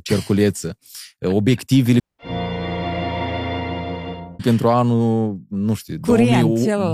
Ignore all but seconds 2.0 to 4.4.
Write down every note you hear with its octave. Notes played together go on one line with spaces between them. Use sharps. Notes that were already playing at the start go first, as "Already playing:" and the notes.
A#1 F2 E3 A#4 F5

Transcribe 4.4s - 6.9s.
pentru anul, nu știu, Curent, 2000,